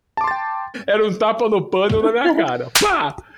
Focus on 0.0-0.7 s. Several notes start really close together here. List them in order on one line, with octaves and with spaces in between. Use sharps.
A5 D6 C6 A6 G5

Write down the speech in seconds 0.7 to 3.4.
Era um tapa no pano na minha cara. Pá!